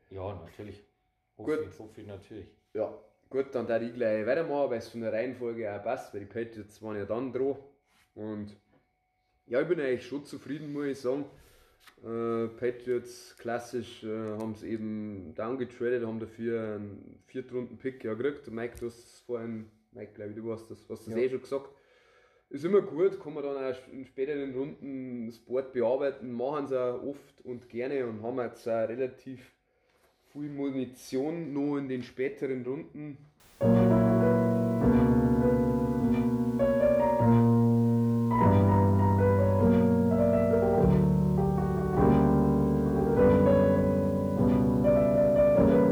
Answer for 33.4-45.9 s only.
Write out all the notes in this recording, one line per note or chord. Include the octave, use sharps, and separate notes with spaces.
A#2 F#3 A#3 C#5
F#4
E4
F#4
B4
C#2 B2 A#3
B4
B2 A#3
C#5
D5
A#5
A#2 A#3 A#5
B5
G2 E3 G3 B3 A#5
A#5
A#5
B4
C#5
B2 F#3 A#3
E5
D5
E5
A#4
G4
G4
D2 D3 F#3 A#4
G4
F#4
F#4
F#4
D2 C#3 G3 A#3 G4
F#4
G4
A#4
F#2 D3 G3 B3 B4
C#5
C#5
C#2 B2 G3 B3
D5
E5
D5
D5
E2 C#3 G3 A#3 C#5
B4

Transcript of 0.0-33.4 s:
Ja, natürlich. Hoffe, Gut. Ich, hoffe ich natürlich. Ja, gut, dann darf ich gleich weitermachen, weil es von der Reihenfolge auch passt, weil die Patriots waren ja dann dran. Und ja, ich bin eigentlich schon zufrieden, muss ich sagen. Äh, Patriots klassisch äh, haben es eben downgetradet, haben dafür einen Viertrunden-Pick ja gekriegt. Mike, du hast vorhin, Mike, glaube ich, du hast das, hast das Ja. eh schon gesagt. Ist immer gut, kann man dann auch in späteren Runden das Board bearbeiten, machen sie auch oft und gerne und haben jetzt auch relativ viel Munition noch in den späteren Runden.